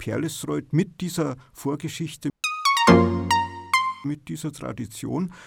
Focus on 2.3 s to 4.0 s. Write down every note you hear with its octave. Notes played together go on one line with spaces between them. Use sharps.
D#6
C#6
A#5
F#2 F3 A#3 C#4 F4 C6
A#5
C6